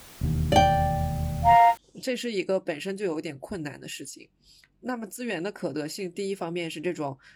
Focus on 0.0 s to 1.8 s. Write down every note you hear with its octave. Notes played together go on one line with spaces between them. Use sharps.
E1 D#2
D5 G5
F5 A#5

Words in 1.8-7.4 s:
这是一个本身就有点困难的事情。那么资源的可得性，第一方面是这种。